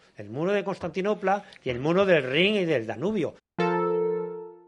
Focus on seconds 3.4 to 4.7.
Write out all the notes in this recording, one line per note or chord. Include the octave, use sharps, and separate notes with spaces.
F3 A4 A#4